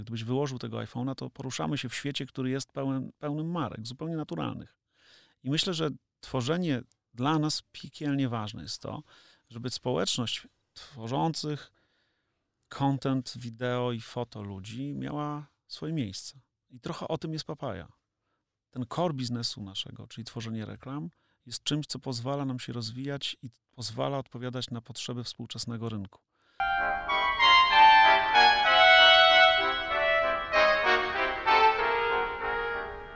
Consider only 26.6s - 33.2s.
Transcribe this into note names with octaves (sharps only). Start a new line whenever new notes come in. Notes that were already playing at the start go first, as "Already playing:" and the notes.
Already playing: F5 G5
G#3 C#4 E4
A3 C4 D#4 G4 B5 C#6
G#3 C#4 F4 A#5 C6
G3 A#3 D#4 G5 A5
G#3 C#4 E4 G4
A#3 D4 F#4 F#5 G#5
C4 F4 E5 F#5
B3 D#4 F#4
A#3 D4 F4
C4 E4 G4
A3 D4 F#4 D5 E5
G#3 C4 E4 G4
G#3 C4 D#4 C#5 D#5
A#3 D#4 F#4
C4 E4 G4
C4 D#4 F#4 G4 A4
A3 C4 F4 G#4 A#4
G#3 C4 D#4 F#4
G#3 C4 D#4 F#4 G#4 A#4
A3 D4 G4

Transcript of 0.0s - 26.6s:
Gdybyś wyłożył tego iPhone'a, to poruszamy się w świecie, który jest pełen, pełnym marek, zupełnie naturalnych. I myślę, że tworzenie dla nas piekielnie ważne jest to, żeby społeczność tworzących content, wideo i foto ludzi miała swoje miejsce. I trochę o tym jest papaja. Ten core biznesu naszego, czyli tworzenie reklam, jest czymś, co pozwala nam się rozwijać i pozwala odpowiadać na potrzeby współczesnego rynku.